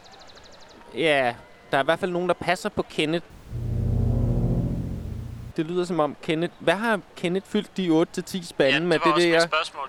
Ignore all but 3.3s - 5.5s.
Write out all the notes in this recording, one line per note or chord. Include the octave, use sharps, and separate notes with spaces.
F1 A#1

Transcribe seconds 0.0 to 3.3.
ja, der er i hvert fald nogen, der passer på Kenneth.